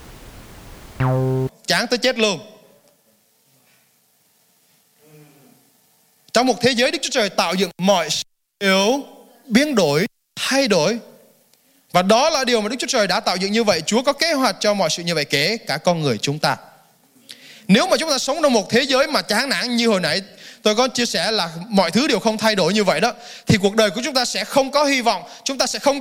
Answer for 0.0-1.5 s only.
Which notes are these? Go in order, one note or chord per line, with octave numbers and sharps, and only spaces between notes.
C3